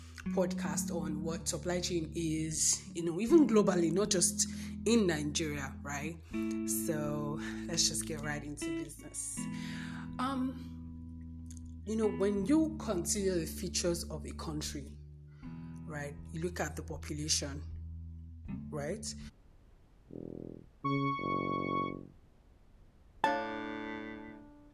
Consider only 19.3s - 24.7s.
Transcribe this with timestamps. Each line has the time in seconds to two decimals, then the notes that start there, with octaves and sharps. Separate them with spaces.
20.10 E1
20.84 C#3 C#6
21.18 F#1
23.24 A2 D4 C#5 F5 A5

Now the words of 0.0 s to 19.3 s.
podcast on what supply chain is, you know, even globally, not just in Nigeria, right? So let's just get right into business. Um, you know, when you consider the features of a country, right, you look at the population, right?